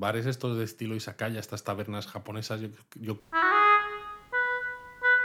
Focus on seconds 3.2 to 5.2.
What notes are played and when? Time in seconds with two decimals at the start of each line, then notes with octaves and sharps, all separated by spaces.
3.34 E4
3.43 F#4
3.51 G#4
4.33 B4
5.03 B4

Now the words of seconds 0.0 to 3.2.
bares estos de estilo izakaya, estas tabernas japonesas, yo, yo